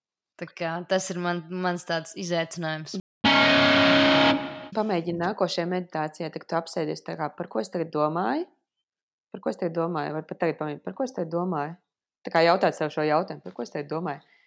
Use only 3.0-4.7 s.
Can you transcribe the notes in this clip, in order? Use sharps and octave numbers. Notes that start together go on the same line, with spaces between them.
C#4 D#4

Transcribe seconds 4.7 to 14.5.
Pamēģini nākošajā meditācijā, tad tu apsēdies tā kā, par ko es tagad domāju, Par ko es te domāju? Var pat tagad pamanīt, par ko es te domāju? Tā kā jautāt sev šo jautājumu, par ko es te domāju?